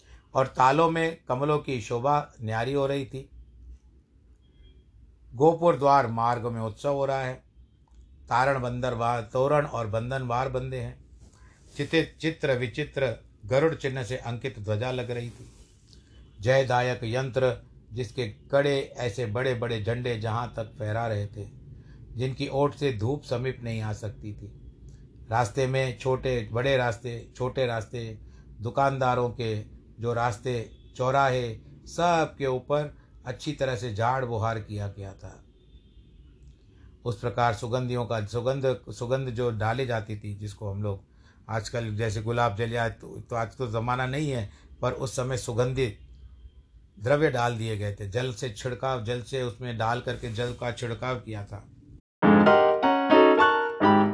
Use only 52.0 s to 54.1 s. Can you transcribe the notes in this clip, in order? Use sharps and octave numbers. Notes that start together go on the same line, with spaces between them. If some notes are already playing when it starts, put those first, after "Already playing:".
F2 G#2 D3 G#3
G4 A#4 D#5 F#5 C6 F6
C#4 F#5 A#5
C#4 D#4 F#4 A4
A#4 A5 C#6 F#6
G#1 G#2 G4 B5